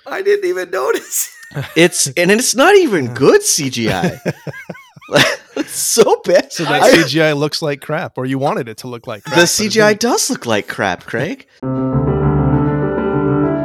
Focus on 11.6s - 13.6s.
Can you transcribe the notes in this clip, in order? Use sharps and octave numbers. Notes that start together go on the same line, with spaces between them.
C3
C3
D2
G3
D2
C3
D3
D4
G3
G3
D3
D3
E4